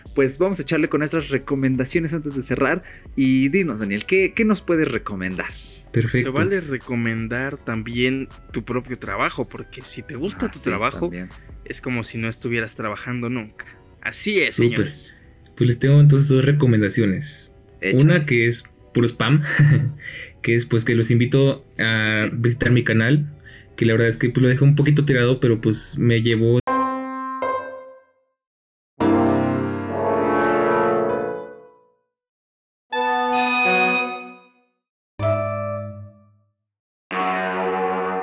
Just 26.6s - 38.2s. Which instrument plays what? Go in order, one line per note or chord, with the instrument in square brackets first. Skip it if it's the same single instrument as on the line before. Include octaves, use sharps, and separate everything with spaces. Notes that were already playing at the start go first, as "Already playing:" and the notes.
[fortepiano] C4
C5
[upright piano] G2 A#3 E4 [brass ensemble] C3
[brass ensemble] A#1 C#3 A3
[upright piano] B4
[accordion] B3 [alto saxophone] A5
[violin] D#6
[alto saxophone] F#3
[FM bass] G#2 [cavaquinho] D5 E5
[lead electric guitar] F#2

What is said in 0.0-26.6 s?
pues vamos a echarle con nuestras recomendaciones antes de cerrar. Y dinos, Daniel, ¿qué, qué nos puedes recomendar? Perfecto. Se vale recomendar también tu propio trabajo, porque si te gusta Ah, tu sí, trabajo, también. es como si no estuvieras trabajando nunca. Así es, Súper. señores. Pues les tengo entonces dos recomendaciones. Una que es puro spam, que es pues que los invito a visitar mi canal, que la verdad es que pues lo dejé un poquito tirado, pero pues me llevó